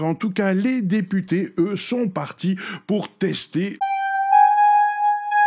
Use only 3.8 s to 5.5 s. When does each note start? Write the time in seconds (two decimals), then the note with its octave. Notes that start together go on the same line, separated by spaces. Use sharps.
3.81 G5
4.31 G#5
4.56 G#5
5.30 G#5